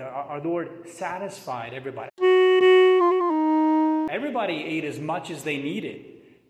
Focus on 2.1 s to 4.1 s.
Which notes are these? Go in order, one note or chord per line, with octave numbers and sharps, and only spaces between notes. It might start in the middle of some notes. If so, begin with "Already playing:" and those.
F#4
F#4
F4
F#4
F4
D#4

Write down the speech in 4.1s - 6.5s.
Everybody ate as much as they needed.